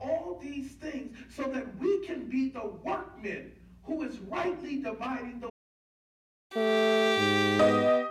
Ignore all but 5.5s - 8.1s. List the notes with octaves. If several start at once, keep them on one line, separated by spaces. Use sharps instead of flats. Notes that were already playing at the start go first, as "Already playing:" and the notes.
A3 G4
G#2
B3 D#5